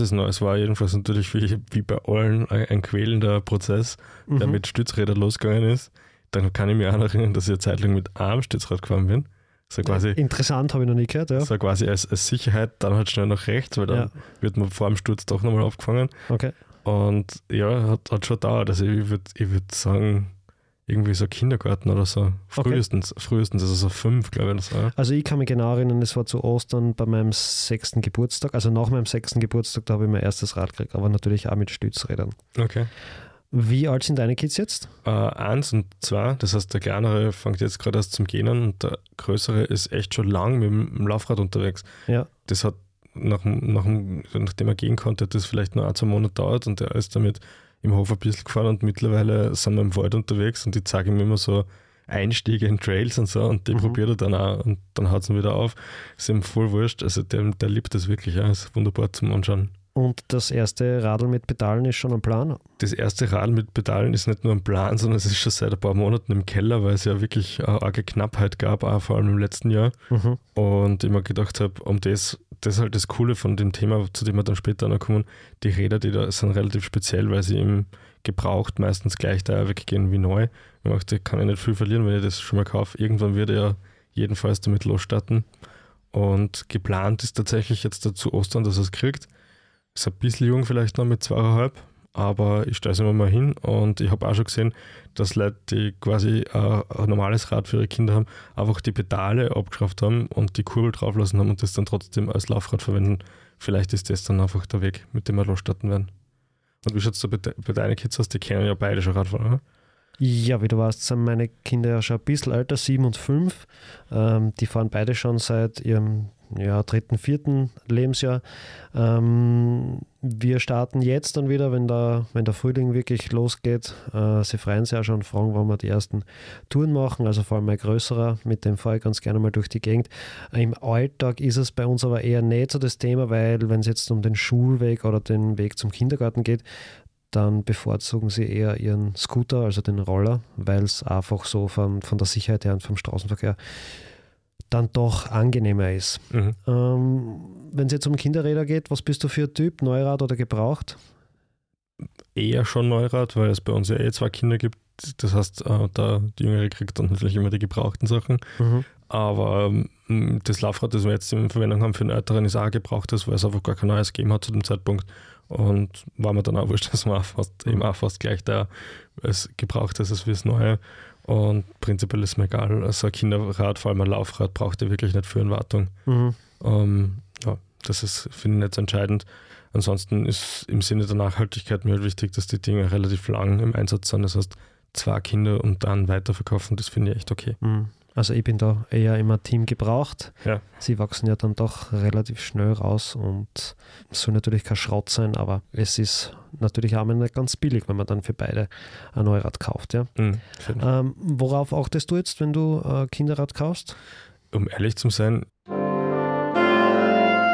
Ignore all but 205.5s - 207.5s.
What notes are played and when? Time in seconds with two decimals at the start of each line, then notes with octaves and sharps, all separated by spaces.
205.68 G2 D3 G3 C4 F4
206.11 D4
206.54 A2 G3 C4 F4
206.98 F5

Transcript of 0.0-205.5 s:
ich es noch. Es war jedenfalls natürlich wie, wie bei allen ein, ein quälender Prozess, der mhm. mit Stützrädern losgegangen ist. Dann kann ich mich auch noch erinnern, dass ich eine Zeit lang mit einem Stützrad gefahren bin. So quasi, Interessant, habe ich noch nie gehört. Ja. So quasi als, als Sicherheit, dann halt schnell nach rechts, weil dann ja. wird man vor dem Sturz doch nochmal aufgefangen. Okay. Und ja, hat, hat schon dauert. Also ich würde ich würd sagen, irgendwie so Kindergarten oder so. Frühestens, okay. frühestens, also so fünf, glaube ich. Das war. Also ich kann mich genau erinnern, es war zu Ostern bei meinem sechsten Geburtstag, also nach meinem sechsten Geburtstag, da habe ich mein erstes Rad gekriegt, aber natürlich auch mit Stützrädern. Okay. Wie alt sind deine Kids jetzt? Äh, eins und zwei, das heißt der kleinere fängt jetzt gerade erst zum Gehen an und der größere ist echt schon lang mit dem Laufrad unterwegs. Ja. Das hat nach, nach, nachdem er gehen konnte, das vielleicht nur ein, zwei Monate dauert und er ist damit im Hof ein bisschen gefahren und mittlerweile sind wir im Wald unterwegs und ich zeige ihm immer so Einstiege in Trails und so und die mhm. probiert er dann auch und dann haut es ihn wieder auf. Ist ihm voll wurscht. Also der, der liebt das wirklich, ja. Ist wunderbar zum Anschauen. Und das erste Radl mit Pedalen ist schon am Plan? Das erste Radl mit Pedalen ist nicht nur am Plan, sondern es ist schon seit ein paar Monaten im Keller, weil es ja wirklich eine arge Knappheit gab, auch vor allem im letzten Jahr. Mhm. Und ich mir gedacht habe, um das, das ist halt das Coole von dem Thema, zu dem wir dann später noch kommen, die Räder, die da sind relativ speziell, weil sie im Gebraucht meistens gleich da weggehen wie neu. Ich dachte, kann ich nicht viel verlieren, wenn ich das schon mal kaufe. Irgendwann wird er jedenfalls damit losstarten. Und geplant ist tatsächlich jetzt dazu Ostern, dass er es kriegt. Ist ein bisschen jung vielleicht noch mit zweieinhalb, aber ich stelle es immer mal hin und ich habe auch schon gesehen, dass Leute, die quasi ein, ein normales Rad für ihre Kinder haben, einfach die Pedale abgeschraubt haben und die Kurbel drauflassen haben und das dann trotzdem als Laufrad verwenden. Vielleicht ist das dann einfach der Weg, mit dem wir losstarten werden. Und wie schaut es da bei, bei deinen Kids aus? Die kennen ja beide schon Radfahren, oder? Ja, wie du weißt, sind meine Kinder ja schon ein bisschen älter, sieben und fünf. Ähm, die fahren beide schon seit ihrem ja, dritten, vierten Lebensjahr. Ähm, wir starten jetzt dann wieder, wenn der, wenn der Frühling wirklich losgeht. Äh, sie freuen sich ja schon, fragen, wann wir die ersten Touren machen, also vor allem ein größerer, mit dem fahre ich ganz gerne mal durch die Gegend. Im Alltag ist es bei uns aber eher nicht so das Thema, weil wenn es jetzt um den Schulweg oder den Weg zum Kindergarten geht, dann bevorzugen sie eher ihren Scooter, also den Roller, weil es einfach so von, von der Sicherheit her und vom Straßenverkehr dann doch angenehmer ist. Mhm. Ähm, Wenn es jetzt um Kinderräder geht, was bist du für ein Typ? Neurad oder gebraucht? Eher schon Neurad, weil es bei uns ja eh zwei Kinder gibt. Das heißt, äh, da die Jüngere kriegt dann natürlich immer die gebrauchten Sachen. Mhm. Aber ähm, das Laufrad, das wir jetzt in Verwendung haben für den Älteren, ist auch gebrauchtes, weil es einfach gar kein neues gegeben hat zu dem Zeitpunkt. Und war mir dann auch wurscht, dass man fast, eben auch fast gleich da als gebrauchtes als wie das Neue. Und prinzipiell ist mir egal. Also ein Kinderrad, vor allem ein Laufrad, braucht ihr wirklich nicht für eine Wartung. Mhm. Ähm, ja, das ist, finde ich, nicht entscheidend. Ansonsten ist im Sinne der Nachhaltigkeit mir halt wichtig, dass die Dinge relativ lang im Einsatz sind. Das heißt, zwei Kinder und dann weiterverkaufen, das finde ich echt okay. Mhm. Also ich bin da eher immer Team gebraucht. Ja. Sie wachsen ja dann doch relativ schnell raus und es soll natürlich kein Schrott sein, aber es ist natürlich auch nicht ganz billig, wenn man dann für beide ein Neurad kauft. Ja? Mhm, ähm, worauf achtest du jetzt, wenn du äh, Kinderrad kaufst? um ehrlich zu sein,